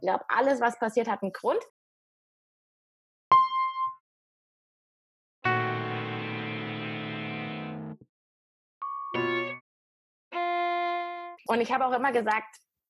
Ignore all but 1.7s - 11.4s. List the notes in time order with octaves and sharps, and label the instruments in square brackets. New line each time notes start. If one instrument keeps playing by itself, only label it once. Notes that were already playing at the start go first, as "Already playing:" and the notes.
[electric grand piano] C6
[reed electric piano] A#2 [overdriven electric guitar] D#3 A3 [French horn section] B3 C4 [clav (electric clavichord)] F#4
[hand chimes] C#6 D6
[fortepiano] B2 [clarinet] F4 [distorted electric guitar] C#5
[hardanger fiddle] F4